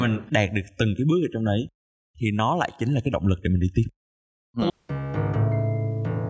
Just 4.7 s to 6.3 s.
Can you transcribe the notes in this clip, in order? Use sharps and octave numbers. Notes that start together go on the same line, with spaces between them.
C#2
G#1
A2
C7
E1